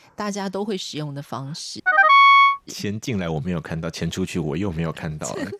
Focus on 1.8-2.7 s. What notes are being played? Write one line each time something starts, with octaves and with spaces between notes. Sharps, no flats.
F#5
D#5
G5
D#5
C#6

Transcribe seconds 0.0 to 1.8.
大家都会使用的方式。